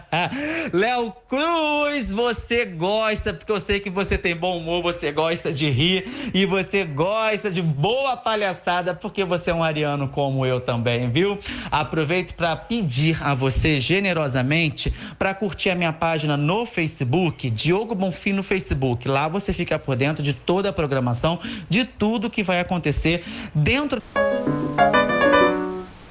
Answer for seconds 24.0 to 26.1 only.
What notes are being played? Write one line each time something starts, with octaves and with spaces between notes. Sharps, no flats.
G#3 C#5
B3
D3
D3
G#3 C#5 F5
B3 B4 D5
F3 D5
D4 C#5
B4 D5
F#3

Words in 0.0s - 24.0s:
Léo Cruz, você gosta, porque eu sei que você tem bom humor, você gosta de rir e você gosta de boa palhaçada, porque você é um ariano como eu também, viu? Aproveito para pedir a você generosamente para curtir a minha página no Facebook, Diogo Bonfim no Facebook. Lá você fica por dentro de toda a programação, de tudo que vai acontecer dentro